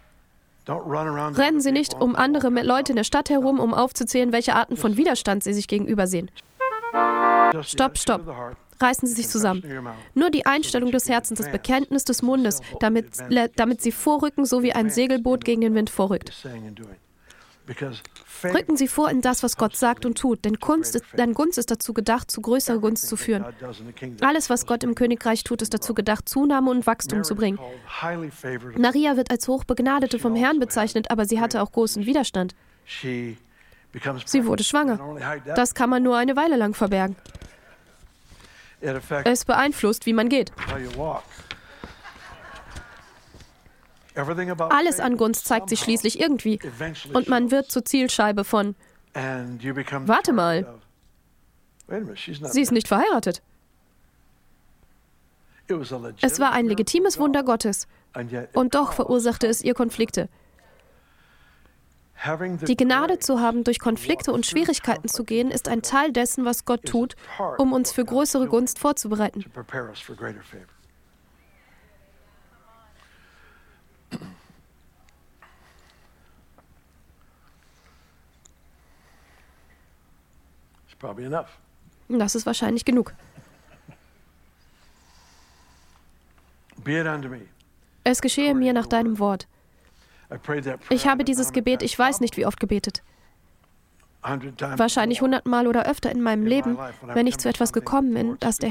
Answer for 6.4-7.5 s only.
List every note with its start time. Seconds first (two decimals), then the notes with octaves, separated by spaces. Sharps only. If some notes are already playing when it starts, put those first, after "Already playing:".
6.60 C5
6.71 A4
6.82 A#4
6.93 A#3 D4 F4 A4
7.07 A4
7.21 G4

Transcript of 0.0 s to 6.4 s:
Rennen Sie nicht um andere Leute in der Stadt herum, um aufzuzählen, welche Arten von Widerstand Sie sich gegenüber sehen.